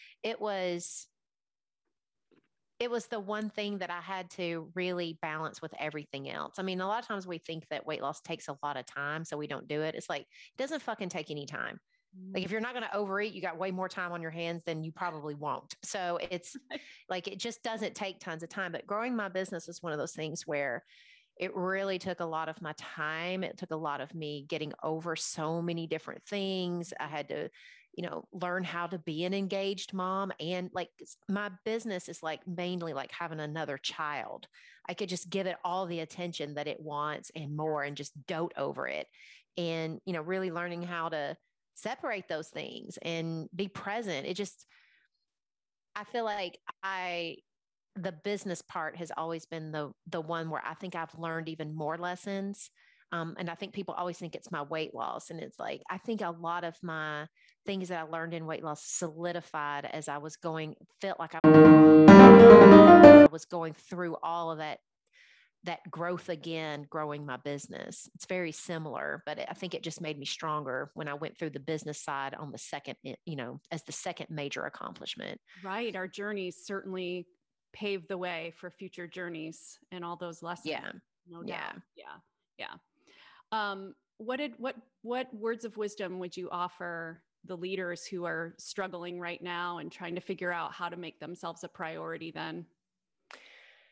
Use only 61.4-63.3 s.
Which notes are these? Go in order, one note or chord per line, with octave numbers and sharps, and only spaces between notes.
D#3
D#3
D#3
G3
C4
A#3
A#3
G#3
G3
D#4
F4
D4